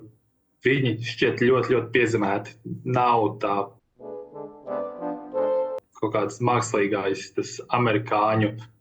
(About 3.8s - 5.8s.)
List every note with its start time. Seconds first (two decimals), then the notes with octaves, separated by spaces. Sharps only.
3.99 B2 A3 D4 G#4 B4
4.33 D3 G#3 D4
4.66 C3 G#3 B3 D4 B4 D5
5.00 F3 B3 D4
5.33 B2 G#3 D4 A4 C5